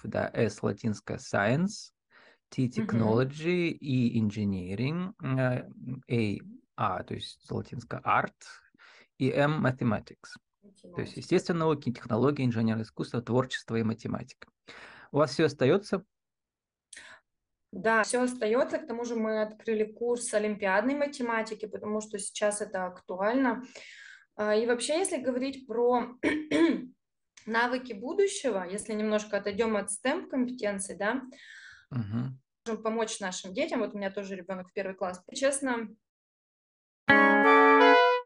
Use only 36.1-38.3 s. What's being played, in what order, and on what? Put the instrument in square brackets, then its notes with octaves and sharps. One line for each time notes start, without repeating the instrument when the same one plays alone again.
[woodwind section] G3 D#4 C#6 [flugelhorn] G#3 [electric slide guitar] C#4
[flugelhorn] A4 [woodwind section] D#5 F#5 D6
[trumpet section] B4 [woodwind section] F5